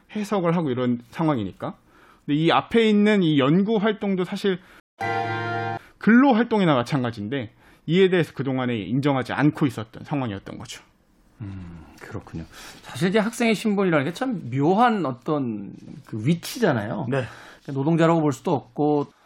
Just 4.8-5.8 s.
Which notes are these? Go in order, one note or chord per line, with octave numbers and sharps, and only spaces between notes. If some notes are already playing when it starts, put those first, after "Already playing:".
A2 D#3 F4 A#4 G5 B6